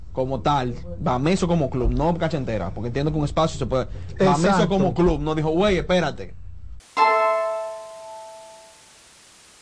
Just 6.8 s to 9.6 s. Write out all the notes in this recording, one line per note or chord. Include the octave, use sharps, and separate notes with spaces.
A4 E5 C6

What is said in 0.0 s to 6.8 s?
como tal, Bameso como club, no cancha entera? Porque entiendo que un espacio se puede. Bameso Exacto. como club no dijo, güey, espérate,